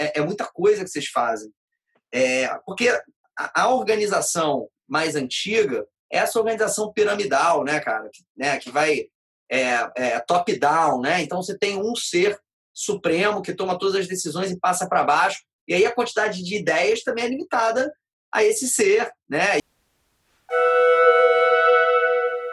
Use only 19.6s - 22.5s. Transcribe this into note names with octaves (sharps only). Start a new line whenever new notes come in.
B4 E5 F#5